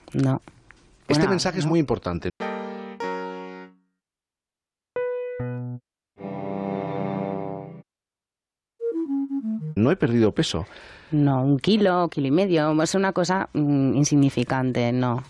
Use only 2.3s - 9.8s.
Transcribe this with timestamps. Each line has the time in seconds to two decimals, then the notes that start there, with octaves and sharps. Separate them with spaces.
2.40 G3 A#3 A4 D#5 G5
3.00 F#3 C#4 A#4
4.96 B4
5.40 B2
6.20 G2 C#3 E3 G3
8.81 A#4
8.93 E4
9.07 C#4
9.29 C#4
9.42 A3
9.60 D#3